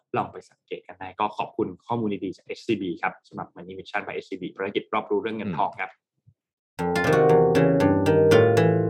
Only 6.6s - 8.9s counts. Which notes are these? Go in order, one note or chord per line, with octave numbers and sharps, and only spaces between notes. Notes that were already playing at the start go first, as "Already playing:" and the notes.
F2
F4
C3 D#3
F#4
E2
C#3 E3
G2
D#3
A2 F4
E3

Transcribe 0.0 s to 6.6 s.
ลองไปสังเกตกันได้ก็ขอบคุณข้อมูลดีๆจาก SCB ครับสำหรับ Money Mission by SCB ภารกิจรอบรู้เรื่องเงินทองครับ